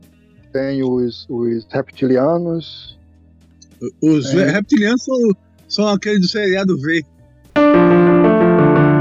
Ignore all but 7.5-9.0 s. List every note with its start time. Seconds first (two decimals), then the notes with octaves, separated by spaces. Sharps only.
7.56 D4
7.74 F3
7.90 F3
8.07 D4
8.24 A3
8.41 F3
8.58 D3
8.76 D3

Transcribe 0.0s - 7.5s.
tem, tem os, os reptilianos, Os É. reptilianos são, são aqueles do seriado V.